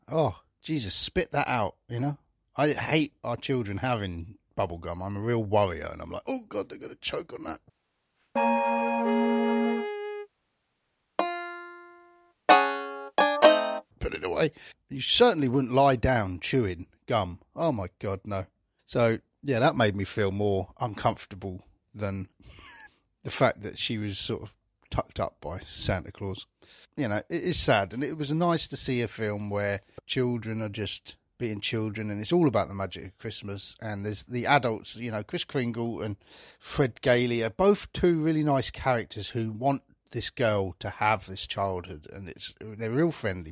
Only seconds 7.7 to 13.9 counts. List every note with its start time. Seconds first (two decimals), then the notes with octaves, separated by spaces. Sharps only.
8.36 A#3 C#5 G#5 A#5
9.04 G#4
11.19 F4
12.49 C#4 G#4 F#5 A5
13.18 D4 G#5
13.42 A3 C4 D#4 F#4 D#5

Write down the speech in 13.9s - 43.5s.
Put it away. You certainly wouldn't lie down chewing gum. Oh my God, no. So yeah, that made me feel more uncomfortable than the fact that she was sort of tucked up by Santa Claus. You know, it is sad, and it was nice to see a film where children are just being children, and it's all about the magic of Christmas. And there's the adults, you know, Kris Kringle and Fred Gailey are both two really nice characters who want this girl to have this childhood and it's they're real friendly